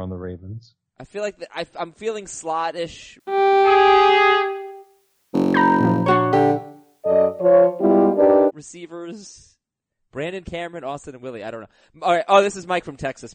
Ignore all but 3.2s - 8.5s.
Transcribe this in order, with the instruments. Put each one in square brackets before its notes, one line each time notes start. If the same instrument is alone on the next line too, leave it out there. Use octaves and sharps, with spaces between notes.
[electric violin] G4
[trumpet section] G#4
[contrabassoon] F#1
[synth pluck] A#5 B5 G6
A#2 F3
[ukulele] D4 F#4 C#5
[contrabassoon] D3 [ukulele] G4
[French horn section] F#2 A4 D5 D#5
F3 F4 C5 C#5
G3 G#3 B3 E4 F4 G4
D4 D#4 G4 A#4 B4 D5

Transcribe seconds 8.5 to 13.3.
receivers. Brandon, Cameron, Austin, and Willie. I don't know. All right. Oh, this is Mike from Texas,